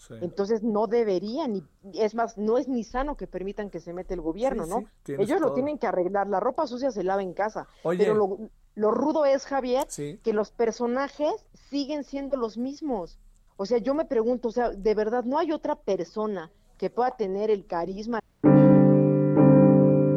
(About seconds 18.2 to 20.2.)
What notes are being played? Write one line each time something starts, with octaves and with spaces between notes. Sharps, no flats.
D3 G3 C4
D3 G3 C4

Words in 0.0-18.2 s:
Entonces no deberían, ni, es más, no es ni sano que permitan que se mete el gobierno, ¿no? Ellos lo tienen que arreglar, la ropa sucia se lava en casa. Pero lo, lo, rudo es, Javier, que los personajes siguen siendo los mismos. O sea, yo me pregunto, o sea, de verdad, no hay otra persona que pueda tener el carisma,